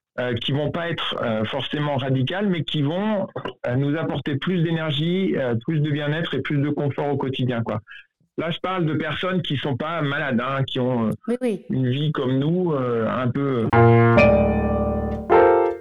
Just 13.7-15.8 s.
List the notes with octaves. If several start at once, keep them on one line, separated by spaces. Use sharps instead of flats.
A#2 F4
D1 G#3 D5 D7 D#7
F4 G4 A4 A#4 C5